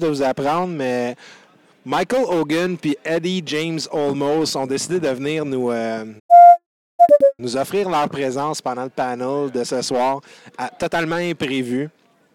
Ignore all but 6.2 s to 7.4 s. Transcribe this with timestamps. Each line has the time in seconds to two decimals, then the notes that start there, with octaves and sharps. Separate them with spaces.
6.31 F5
7.00 F5
7.10 D5
7.22 C#5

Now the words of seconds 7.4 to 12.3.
offrir leur présence pendant le panel de ce soir, totalement imprévu.